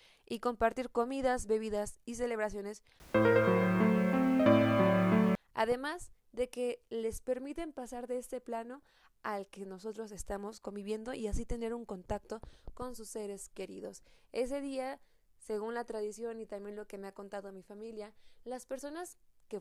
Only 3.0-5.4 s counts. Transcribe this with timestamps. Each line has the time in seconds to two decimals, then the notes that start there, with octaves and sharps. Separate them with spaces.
3.14 A2 C5
3.25 A#4
3.36 C5
3.47 F#3
3.80 A3
4.13 C4
4.39 D#5
4.46 A2 D5
4.79 F#3
5.12 A3